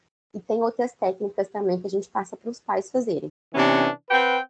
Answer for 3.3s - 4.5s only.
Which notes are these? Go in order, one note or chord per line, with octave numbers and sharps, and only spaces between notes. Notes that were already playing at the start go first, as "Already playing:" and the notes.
C3 E3 B3 C#4 D4
C4 B4 F#5 G5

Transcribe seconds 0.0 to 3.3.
E tem outras técnicas também que a gente passa para os pais fazerem.